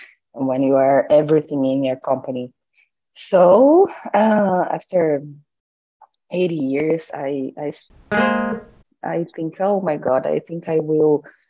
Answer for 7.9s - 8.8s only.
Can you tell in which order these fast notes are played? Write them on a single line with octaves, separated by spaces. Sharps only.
G#3 G#4 A#3 C5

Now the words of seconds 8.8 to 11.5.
I think, oh my God, I think I will